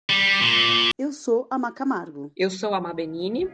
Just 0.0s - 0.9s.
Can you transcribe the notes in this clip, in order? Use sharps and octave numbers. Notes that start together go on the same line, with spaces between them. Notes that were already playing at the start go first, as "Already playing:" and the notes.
G3
A#2